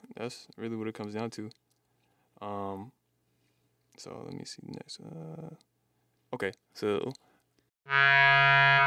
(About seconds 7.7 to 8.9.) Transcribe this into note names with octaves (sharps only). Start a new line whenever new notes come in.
C#3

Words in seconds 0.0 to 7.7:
That's really what it comes down to. Um. So let me see next. Uh, okay, so